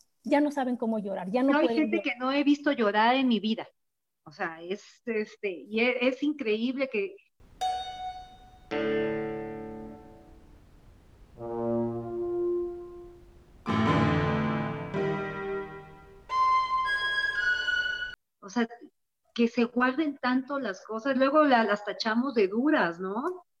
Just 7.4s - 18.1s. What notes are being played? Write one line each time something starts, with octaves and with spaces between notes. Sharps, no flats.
F#5
A2 D3
A#2
F4
A1 F#2 A2 D6
F2 A2 D3 E3 D4
D#3 G3
C6
G#6
F#6